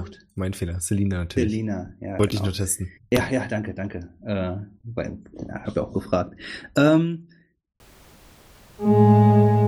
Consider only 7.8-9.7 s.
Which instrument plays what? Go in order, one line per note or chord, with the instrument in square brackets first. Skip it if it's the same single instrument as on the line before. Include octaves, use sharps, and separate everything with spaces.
[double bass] A2 G#3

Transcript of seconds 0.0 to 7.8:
besucht. Mein Fehler. Selina natürlich. Selina, ja. Wollte ich genau. nur testen. Ja, ja, danke, danke. Äh, weil, ja, hab ja auch gefragt. Ähm,